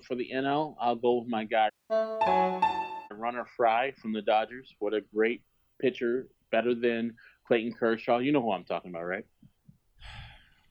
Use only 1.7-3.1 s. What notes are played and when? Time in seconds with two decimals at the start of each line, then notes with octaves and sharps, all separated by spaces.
1.91 A3
2.21 A5
2.27 F#3 G#5
2.62 A5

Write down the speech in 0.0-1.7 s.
for the NL. I'll go with my guy